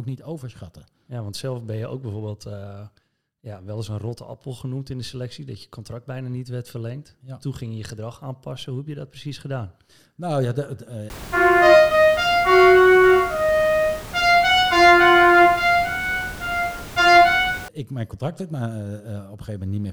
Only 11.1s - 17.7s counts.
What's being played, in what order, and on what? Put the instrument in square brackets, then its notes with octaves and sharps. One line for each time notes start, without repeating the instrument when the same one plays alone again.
[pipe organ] F4 [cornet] F#4
[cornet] D#5
D#5
F5
[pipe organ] F#4 [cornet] F5
[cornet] F#5
F5
D#5
F5
F#5
[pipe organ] F4 [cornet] F5
[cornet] F#5
F5
F5
F#5
F5
[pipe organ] F4 [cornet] F5
[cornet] F#5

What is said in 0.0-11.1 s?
niet overschatten. ja, want zelf ben je ook bijvoorbeeld eh, ja, wel eens een rotte appel genoemd in de selectie. Dat je contract bijna niet werd verlengd. Ja. Toen ging je je gedrag aanpassen. Hoe heb je dat precies gedaan? Nou ja, eh,